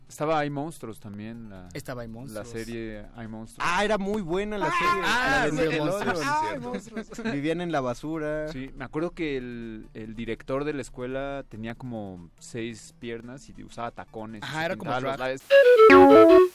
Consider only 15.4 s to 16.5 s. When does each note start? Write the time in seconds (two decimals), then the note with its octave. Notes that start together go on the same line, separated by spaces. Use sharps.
15.51 C#5
15.64 B4
15.77 A4
15.90 C#4 F#4
16.09 A4
16.15 E4
16.29 F#4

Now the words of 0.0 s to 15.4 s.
Estaba Hay Monstruos también. La, Estaba Hay Monstruos. La serie Hay Monstruos. Ah, era muy buena la serie. ah, la de sí, Nickelodeon. monstruos. Ah, monstruos. Vivían en la basura. Sí, me acuerdo que el, el director de la escuela tenía como seis piernas y usaba tacones. se era como labios.